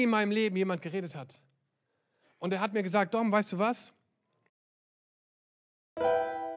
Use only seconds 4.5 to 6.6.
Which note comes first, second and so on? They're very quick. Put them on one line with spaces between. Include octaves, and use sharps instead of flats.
E4 B4 G5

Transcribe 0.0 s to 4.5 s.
in meinem Leben jemand geredet hat. Und er hat mir gesagt, Dom, weißt du was?